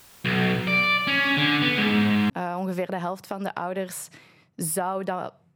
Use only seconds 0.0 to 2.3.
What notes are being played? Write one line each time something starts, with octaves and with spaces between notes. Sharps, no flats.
B1
D5
C#4
D3
B3
G#2